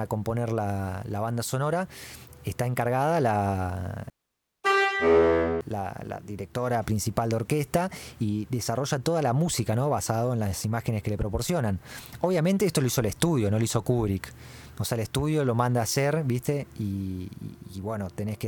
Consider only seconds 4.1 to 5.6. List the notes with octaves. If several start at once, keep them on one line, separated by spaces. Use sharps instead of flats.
G4
E2